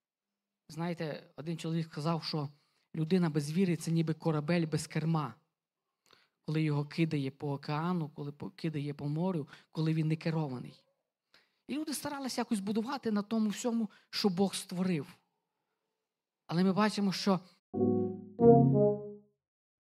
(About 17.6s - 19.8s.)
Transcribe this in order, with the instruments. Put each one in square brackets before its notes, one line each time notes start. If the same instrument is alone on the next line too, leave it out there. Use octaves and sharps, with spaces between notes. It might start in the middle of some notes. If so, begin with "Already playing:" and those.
[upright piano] G#2 F#3 B3 F#4
[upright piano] F2 C#3 F3 [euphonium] A#3
[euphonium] G#3